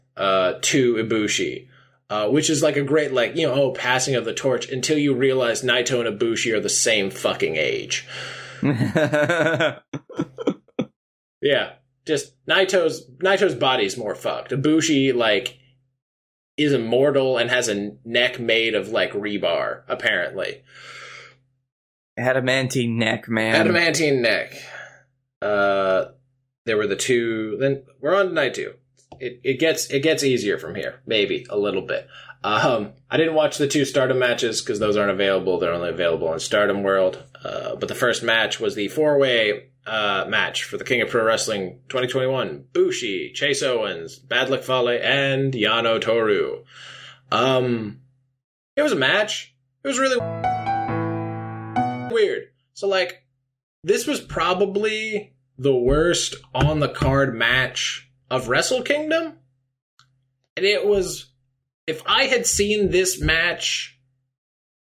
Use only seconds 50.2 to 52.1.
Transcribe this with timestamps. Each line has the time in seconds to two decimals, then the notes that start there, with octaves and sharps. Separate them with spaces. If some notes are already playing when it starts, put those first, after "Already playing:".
Already playing: A2 E3 E5
50.44 F#5
50.66 G5
50.88 A2 E3
51.76 B2 F#5